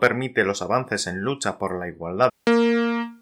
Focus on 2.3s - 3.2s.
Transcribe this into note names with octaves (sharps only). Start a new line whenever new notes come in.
A#3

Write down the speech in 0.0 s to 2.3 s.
permite los avances en lucha por la igualdad